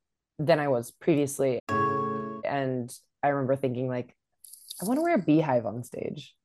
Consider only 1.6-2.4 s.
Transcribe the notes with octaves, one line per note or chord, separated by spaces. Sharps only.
A2 C#3 C#5